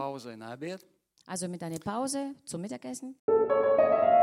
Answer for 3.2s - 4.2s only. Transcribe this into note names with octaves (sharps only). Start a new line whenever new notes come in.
A4
C#5
C#5
D#5
E5
F5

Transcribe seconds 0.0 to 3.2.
паузой на обед, Also mit einer Pause zum Mittagessen.